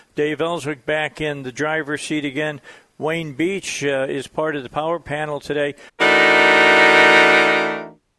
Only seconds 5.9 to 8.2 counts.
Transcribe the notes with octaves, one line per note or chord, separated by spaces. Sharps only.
E3 A3 D4 D#4 F#4 A#4